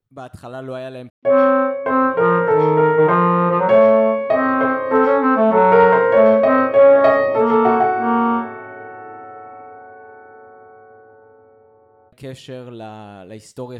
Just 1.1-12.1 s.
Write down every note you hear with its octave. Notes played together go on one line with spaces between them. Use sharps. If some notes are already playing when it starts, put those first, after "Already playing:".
C4 C#5
C4 C5
F3 A#4
D#3 A4
A#4
D#3
F3 C5
F3
F#3
A3 C#5
C4 D#5
C5
C4 A4
C#4
C4
A3
F#3 A4
A#4
C5
A3 C#5
C4 D#5
C#4 C#5
C#5
D#5
A#3 A4
A4
F#4
F#4
A#3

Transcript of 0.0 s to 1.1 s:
בהתחלה לא היה להם